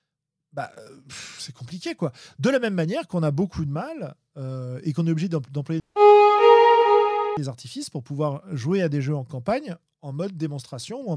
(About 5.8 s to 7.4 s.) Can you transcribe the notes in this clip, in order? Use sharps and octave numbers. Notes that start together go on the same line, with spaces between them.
G#4
A#4
G#4